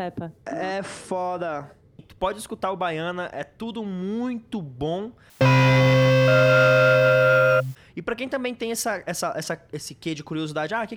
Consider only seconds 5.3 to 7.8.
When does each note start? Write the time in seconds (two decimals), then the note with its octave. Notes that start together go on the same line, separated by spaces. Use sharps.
5.41 C3 C5 B5
6.28 D#5 F6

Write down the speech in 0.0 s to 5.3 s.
Fepa. É foda. Tu pode escutar o Baiana, é tudo muito bom.